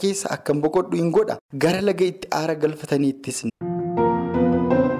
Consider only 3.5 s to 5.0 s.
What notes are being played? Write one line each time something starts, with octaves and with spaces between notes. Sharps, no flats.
F3
F3
F3 A#3 A#4
F2
F3 B3 B4
C3 B3 B4
D3 C4 C5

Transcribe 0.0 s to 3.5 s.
keessa akkan boqodhu hin godha. Gara laga itti aara galfataniittis